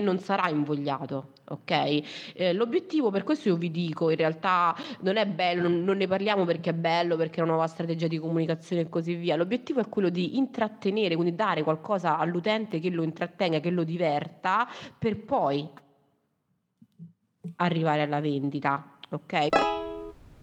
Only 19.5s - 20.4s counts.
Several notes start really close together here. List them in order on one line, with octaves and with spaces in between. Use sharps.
E5 G#5 G#4 E4